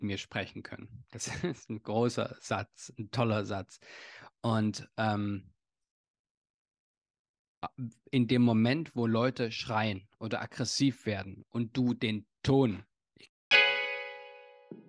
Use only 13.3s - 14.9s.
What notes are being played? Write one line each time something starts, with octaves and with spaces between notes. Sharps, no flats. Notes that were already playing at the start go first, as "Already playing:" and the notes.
G#4 B4 C#5 F#5 G#5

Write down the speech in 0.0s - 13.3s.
mir sprechen können. Das ist ein großer Satz, ein toller Satz. Und ähm, in dem Moment, wo Leute schreien oder aggressiv werden und du den Ton, ich